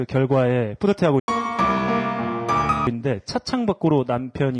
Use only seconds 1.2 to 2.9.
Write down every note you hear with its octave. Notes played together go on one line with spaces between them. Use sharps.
A#3 C#6
C2 D6
A#3
A#2
D2 D6
D#6